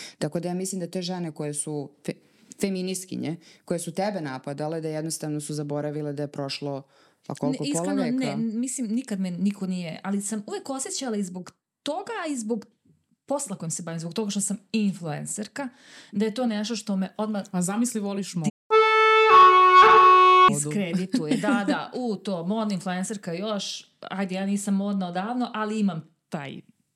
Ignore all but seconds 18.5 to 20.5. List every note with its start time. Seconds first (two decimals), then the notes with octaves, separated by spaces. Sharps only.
18.72 A4
19.30 F#4
19.83 A4
19.88 F#4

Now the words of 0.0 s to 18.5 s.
Tako da ja mislim da te žene koje su fe, feminiskinje, koje su tebe napadale, da jednostavno su zaboravile da je prošlo pa koliko ne, iskreno, pola veka. Ne, mislim, nikad me niko nije, ali sam uvek osjećala i zbog toga i zbog posla kojim se bavim, zbog toga što sam influencerka, da je to nešto što me odmah A zamisli voliš modu.